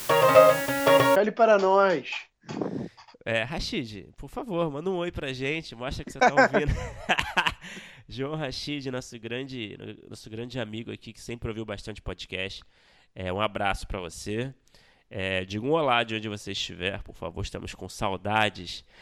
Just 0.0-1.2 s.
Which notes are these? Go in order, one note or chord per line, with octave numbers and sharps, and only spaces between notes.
D#3 A#4 C#5
C5 D#5
C#4
C5 D#5
C#4
C#4
D#3 A#4 C#5
A#4 C#5